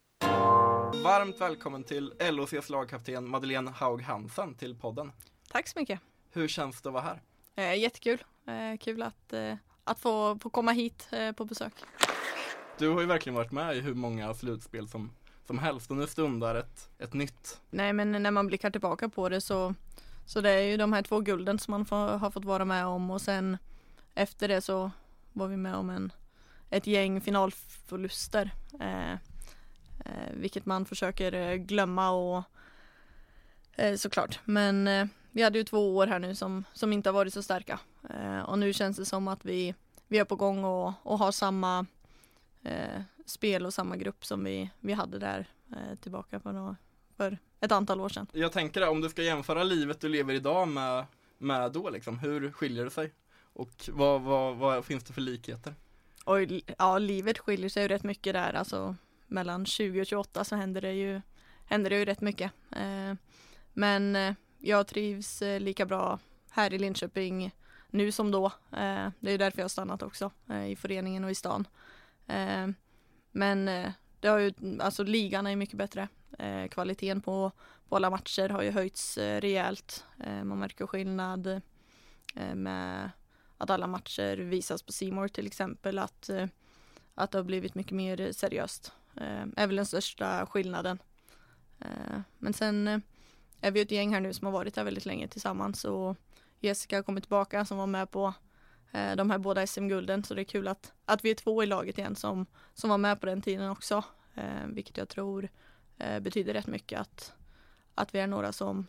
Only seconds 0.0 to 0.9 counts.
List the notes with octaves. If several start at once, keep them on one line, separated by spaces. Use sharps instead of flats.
G2 A#2 F4 C6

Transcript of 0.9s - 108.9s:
varmt välkommen till LOCs lagkapten Madeleine Haug Hansen till podden. Tack så mycket. Hur känns det att vara här? Eh, jättekul. Eh, kul att, eh, att få, få komma hit eh, på besök. Du har ju verkligen varit med i hur många slutspel som, som helst och nu stundar ett, ett nytt. Nej men när man blickar tillbaka på det så, så det är ju de här två gulden som man får, har fått vara med om och sen efter det så var vi med om en, ett gäng finalförluster. Eh, vilket man försöker eh, glömma och eh, såklart. Men vi hade ju två år här nu som, som inte har varit så starka. Och nu känns det som att vi, vi är på gång och, och har samma spel och samma grupp som vi, vi hade där tillbaka för, några, för ett antal år sedan. Jag tänker det, om du ska jämföra livet du lever idag med, med då liksom, hur skiljer det sig? Och vad, vad, vad finns det för likheter? Och ja, livet skiljer sig ju rätt mycket där, alltså mellan 20 och 28 så händer det ju, händer det ju rätt mycket. Eh, men eh, jag trivs eh, lika bra här i Linköping nu som då. Eh, det är därför jag har stannat också eh, i föreningen och i stan. Eh, men eh, det har ju, alltså ligan är mycket bättre. kvaliteten på, på alla matcher har ju höjts rejält. man märker skillnad med att alla matcher visas på Simor till exempel. Att, att det har blivit mycket mer seriöst. Ehm, är väl den största skillnaden. Ehm, men sen eh, är vi ett gäng här nu som har varit här väldigt länge tillsammans och Jessica har kommit tillbaka som var med på eh, de här båda SM-gulden så det är kul att, att vi är två i laget igen som, som var med på den tiden också. Eh, vilket jag tror eh, betyder rätt mycket att, att vi är några som,